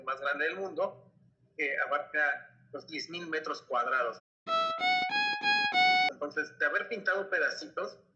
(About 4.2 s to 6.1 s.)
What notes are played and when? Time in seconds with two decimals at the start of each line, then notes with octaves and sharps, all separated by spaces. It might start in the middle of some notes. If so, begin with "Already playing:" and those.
4.48 E5
4.80 F#5
5.12 G#5
5.43 G#5
5.74 F#5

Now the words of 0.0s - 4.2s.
más grande del mundo, que abarca los 10.000 metros cuadrados.